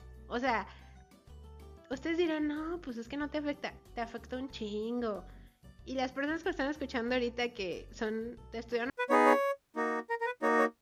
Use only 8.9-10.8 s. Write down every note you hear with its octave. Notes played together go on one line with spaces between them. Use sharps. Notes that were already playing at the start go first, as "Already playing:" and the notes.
B4
B3 D#4 G#4 C#5
C#5
A#3 D#4 F#4
A#4
A#4
B4
A#3 D#4 F#4 C#5
C#5